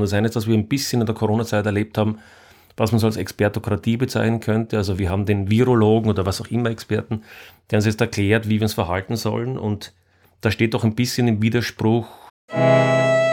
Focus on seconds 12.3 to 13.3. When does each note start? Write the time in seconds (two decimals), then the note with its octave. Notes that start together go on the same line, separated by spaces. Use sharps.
12.55 C3 E3 G#3 E5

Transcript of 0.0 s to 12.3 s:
Das eine ist, was wir ein bisschen in der Corona-Zeit erlebt haben, was man so als Expertokratie bezeichnen könnte. Also wir haben den Virologen oder was auch immer Experten, der uns jetzt erklärt, wie wir uns verhalten sollen. Und da steht doch ein bisschen im Widerspruch